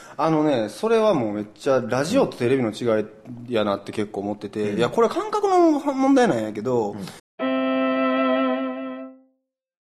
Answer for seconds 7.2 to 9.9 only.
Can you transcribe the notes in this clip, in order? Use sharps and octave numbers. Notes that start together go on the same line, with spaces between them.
C4 E5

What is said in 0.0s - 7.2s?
あのね、それはもうめっちゃラジオとテレビの違いやなって結構思ってて、いや、これは感覚の問題なんやけど、